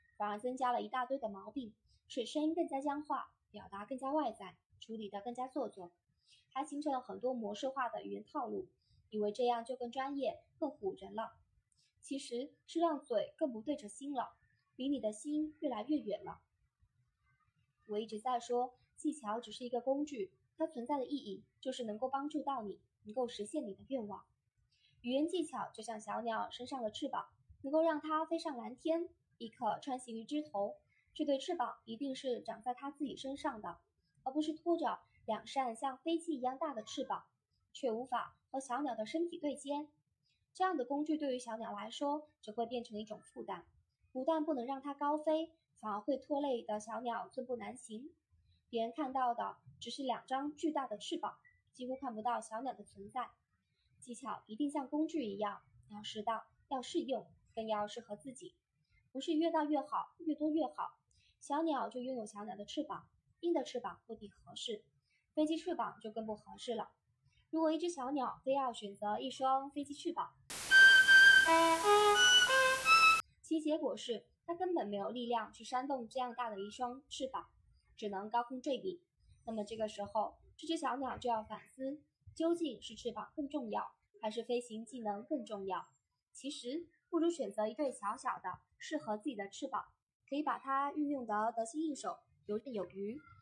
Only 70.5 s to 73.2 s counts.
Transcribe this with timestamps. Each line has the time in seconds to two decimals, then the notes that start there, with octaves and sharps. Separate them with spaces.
70.72 G6
71.08 G6
71.47 E4
71.84 G#4
72.17 F#6
72.50 C5
72.86 E6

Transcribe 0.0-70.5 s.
反而增加了一大堆的毛病，水声音更加僵化，表达更加外在，处理得更加做作，还形成了很多模式化的语言套路，以为这样就更专业、更唬人了。其实是让嘴更不对着心了，离你的心越来越远了。我一直在说，技巧只是一个工具，它存在的意义就是能够帮助到你，能够实现你的愿望。语言技巧就像小鸟身上的翅膀，能够让它飞上蓝天。亦可穿行于枝头，这对翅膀一定是长在它自己身上的，而不是拖着两扇像飞机一样大的翅膀，却无法和小鸟的身体对接。这样的工具对于小鸟来说，只会变成一种负担，不但不能让它高飞，反而会拖累的小鸟寸步难行。别人看到的只是两张巨大的翅膀，几乎看不到小鸟的存在。技巧一定像工具一样，要适当，要适用，更要适合自己。不是越大越好，越多越好。小鸟就拥有小鸟的翅膀，鹰的翅膀未必合适，飞机翅膀就更不合适了。如果一只小鸟非要选择一双飞机翅膀，